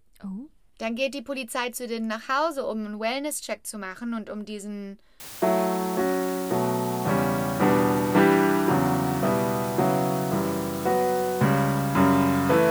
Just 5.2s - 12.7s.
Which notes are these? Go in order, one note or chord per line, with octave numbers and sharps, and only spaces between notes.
F#3 A3 E4
F#3 C#4 F#4
B2 F#3 A3
E2 C#3 G3 C#4
E2 B2 G3 B3 D4
E3 G3 D4 G4 B4
E2 C#3 F#3
B2 G3 B3 E4
C#3 F#3 B3 E4
F#2 E3 G3
F#3 B3 F#4 B4
C#2 C#3 G3
F#2 C#3 G3
E3 A3 E4 B4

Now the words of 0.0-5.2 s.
Oh. Dann geht die Polizei zu denen nach Hause, um einen Wellness-Check zu machen und um diesen